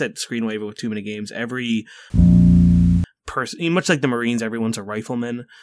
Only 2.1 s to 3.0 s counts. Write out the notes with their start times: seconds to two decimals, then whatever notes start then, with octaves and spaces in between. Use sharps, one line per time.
2.14 A#1 F2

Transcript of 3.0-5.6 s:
person, much like the Marines, everyone's a rifleman.